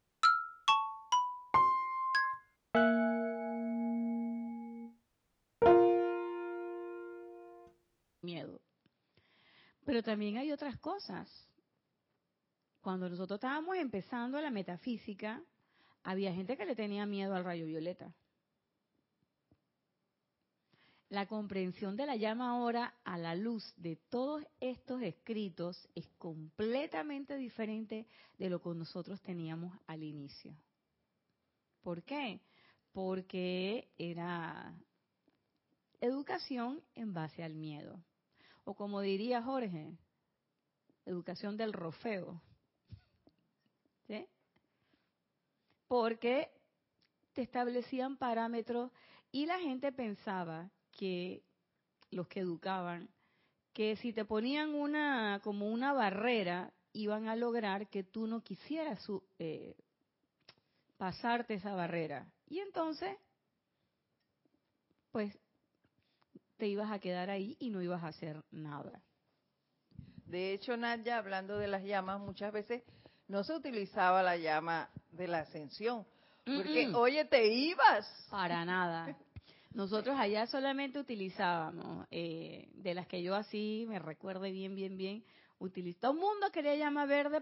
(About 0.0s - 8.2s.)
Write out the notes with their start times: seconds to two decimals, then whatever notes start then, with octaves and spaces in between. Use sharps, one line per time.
0.23 E6 F6
0.68 A5 C#6
1.12 B5
1.54 C6
2.15 G#6
2.75 A#3 E5 G#5 F#6 C#7
5.62 F4 A#4